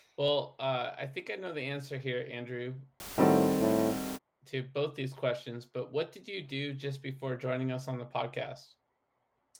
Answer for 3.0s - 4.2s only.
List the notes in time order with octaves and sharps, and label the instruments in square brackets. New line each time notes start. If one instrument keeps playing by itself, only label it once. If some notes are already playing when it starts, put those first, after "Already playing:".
[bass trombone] A2 [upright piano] D#3 G3 C4 F#4 A4
[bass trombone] A2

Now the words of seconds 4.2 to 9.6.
to both these questions. But what did you do just before joining us on the podcast?